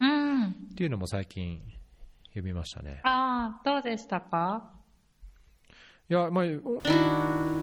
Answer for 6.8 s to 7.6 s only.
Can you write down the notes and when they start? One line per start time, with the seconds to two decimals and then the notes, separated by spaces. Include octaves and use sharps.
6.85 D4
6.87 D#3
6.90 E4
6.92 F#4